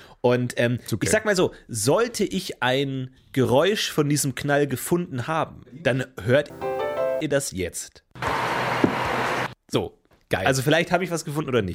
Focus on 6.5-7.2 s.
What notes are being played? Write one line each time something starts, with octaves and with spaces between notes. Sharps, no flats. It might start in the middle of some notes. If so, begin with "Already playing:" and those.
Already playing: E2 C3 E3
G4 C5
A4 D5
C5 E5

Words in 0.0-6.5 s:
Und ähm, okay. ich sag mal so, sollte ich ein Geräusch von diesem Knall gefunden haben, dann hört